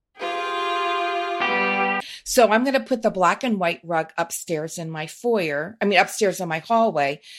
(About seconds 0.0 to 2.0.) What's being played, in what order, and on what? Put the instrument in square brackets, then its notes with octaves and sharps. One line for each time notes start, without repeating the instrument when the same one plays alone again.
[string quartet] F4 G4 G#4
[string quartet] G3 B3 [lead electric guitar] G4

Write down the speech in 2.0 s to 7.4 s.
it. So I'm going to put the black and white rug upstairs in my foyer. I mean, upstairs in my hallway.